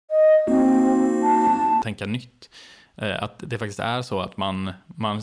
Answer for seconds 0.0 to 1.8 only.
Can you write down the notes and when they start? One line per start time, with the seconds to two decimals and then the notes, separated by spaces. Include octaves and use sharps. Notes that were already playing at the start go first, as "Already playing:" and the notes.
0.11 D#5
0.47 A#3 C4 D#4 F#4
1.23 A5